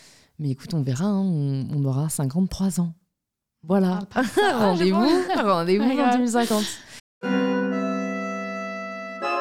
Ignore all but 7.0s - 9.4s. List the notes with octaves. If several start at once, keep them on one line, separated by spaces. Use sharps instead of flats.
G3 B3 C4 B4 F6
E5
F4 G#4 C#5 G#5 E6